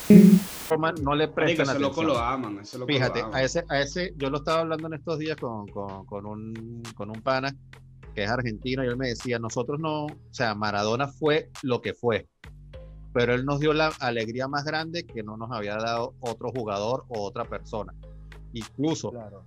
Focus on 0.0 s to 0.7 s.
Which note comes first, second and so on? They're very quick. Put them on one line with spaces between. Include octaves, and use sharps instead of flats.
G#3 F3 F#3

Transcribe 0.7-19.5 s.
toman, no le prestan ese loco lo atención. aman, ese loco Fíjate, lo aman. a ese, a ese, yo lo estaba hablando en estos días con, con, con un, con un pana que es argentino y él me decía, nosotros no, o sea, Maradona fue lo que fue, pero él nos dio la alegría más grande que no nos había dado otro jugador o otra persona. Incluso Claro.